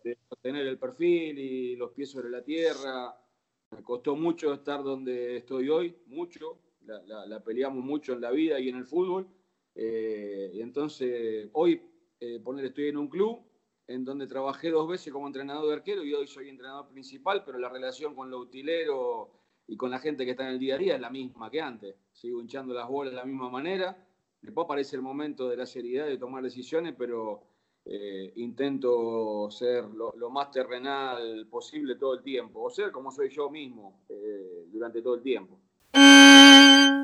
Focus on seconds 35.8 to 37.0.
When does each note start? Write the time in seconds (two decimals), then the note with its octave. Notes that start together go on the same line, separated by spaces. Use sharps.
35.97 C#4 G6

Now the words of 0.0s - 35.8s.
tener el perfil y los pies sobre la tierra. Me costó mucho estar donde estoy hoy, mucho, la, peleamos mucho en la vida y en el fútbol. Eh, y entonces, hoy, eh, poner, estoy en un club en donde trabajé dos veces como entrenador de arquero y hoy soy entrenador principal, pero la relación con lo utilero y con la gente que está en el día a día es la misma que antes. Sigo hinchando las bolas de la misma manera. Después aparece el momento de la seriedad de tomar decisiones, pero eh, intento ser lo, más terrenal posible todo el tiempo, o ser como soy yo mismo eh, durante todo el tiempo.